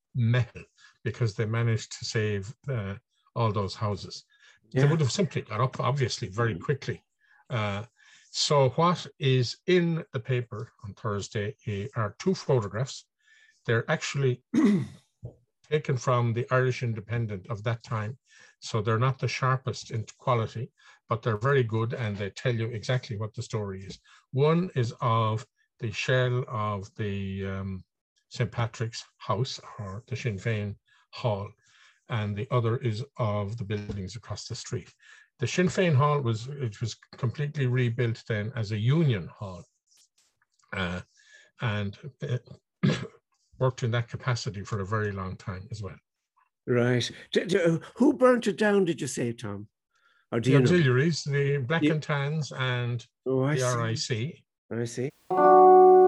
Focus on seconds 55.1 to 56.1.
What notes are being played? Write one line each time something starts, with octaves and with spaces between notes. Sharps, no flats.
F#3
D4
F#4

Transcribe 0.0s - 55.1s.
method because they managed to save uh, all those houses. Yeah. They would have simply got up, obviously, very mm. quickly. Uh, so, what is in the paper on Thursday are two photographs. They're actually taken from the Irish Independent of that time. So, they're not the sharpest in quality, but they're very good and they tell you exactly what the story is. One is of the shell of the um, St. Patrick's House or the Sinn Féin Hall, and the other is of the buildings across the street. The Sinn Féin Hall was it was completely rebuilt then as a union hall, uh, and worked in that capacity for a very long time as well. Right. who burnt it down? Did you say, Tom? Or do the auxiliaries, know? the Black and Tans, and oh, the see. RIC. I see.